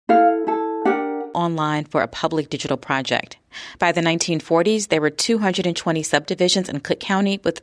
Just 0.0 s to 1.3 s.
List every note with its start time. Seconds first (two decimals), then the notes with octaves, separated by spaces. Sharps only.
0.09 E4 A4 F5
0.47 E4 A4
0.85 D4 G4 A#4 F#5